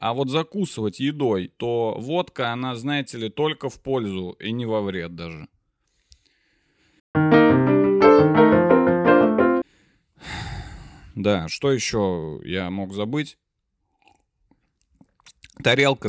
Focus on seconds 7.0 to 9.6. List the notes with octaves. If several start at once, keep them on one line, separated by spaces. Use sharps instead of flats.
D#3
A#3 D#4
C3
G3 D4
G3
D4 A4 C5
D#3
A3 D#4 A#4
F3
C4 F4 A#4
F3
A#3 D4 F4 C5
A3
C4 F4